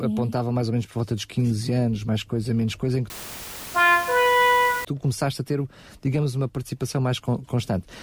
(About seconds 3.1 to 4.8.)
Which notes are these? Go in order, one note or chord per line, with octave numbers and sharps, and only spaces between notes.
F4
B4